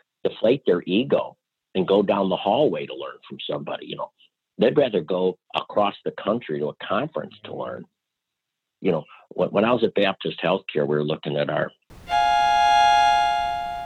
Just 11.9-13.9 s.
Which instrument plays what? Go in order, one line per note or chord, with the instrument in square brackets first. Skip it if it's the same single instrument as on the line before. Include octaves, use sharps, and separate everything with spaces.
[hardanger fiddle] F5 G#5